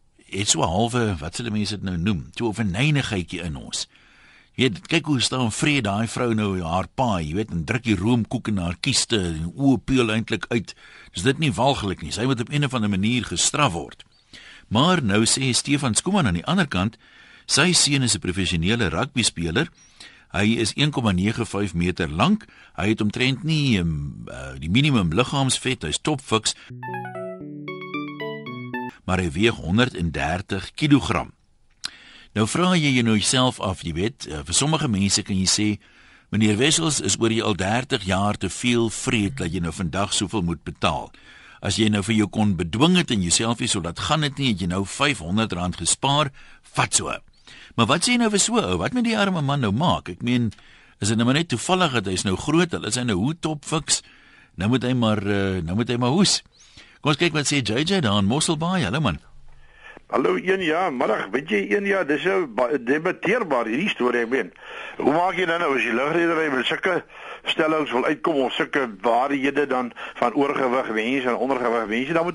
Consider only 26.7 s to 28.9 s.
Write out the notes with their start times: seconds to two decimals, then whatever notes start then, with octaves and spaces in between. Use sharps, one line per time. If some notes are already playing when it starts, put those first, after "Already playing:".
Already playing: B2
26.83 A5
26.88 F#3
26.94 G#5
27.05 F#5
27.15 F#3 E5
27.41 D3
27.68 F#3 C#6
27.81 C#6
27.94 D3 D6
28.08 C#6
28.20 A3 B5
28.46 B2 C#6
28.73 B2 A5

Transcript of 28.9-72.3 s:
maar hy weeg 130 kg. Nou vra jy jou nou self af, jy weet, uh, vir sommige mense kan jy sê meneer Wessels is oor die al 30 jaar te veel vreed dat jy nou vandag soveel moet betaal. As jy nou vir jou kon bedwing het en jouself nie so laat gaan dit nie, het jy nou R500 gespaar, vat so. Maar wat sê jy nou vir so ou? Wat moet die arme man nou maak? Ek meen, is dit nou net toevallig dat hy's nou groot, hulle is hy nou hoe top fiks. Nou moet hy maar uh, nou moet hy maar hoes. Kom ons kyk wat sê JJ daar in Mosselbaai. Hallo man. Hallo een ja, middag. Weet jy een ja, dis 'n debatteerbaar hierdie storie ek meen. Hoe maak jy dan nou as jy lugredery met sulke stellings wil uitkom of sulke waarhede dan van oorgewig mense en ondergewig mense, dan moet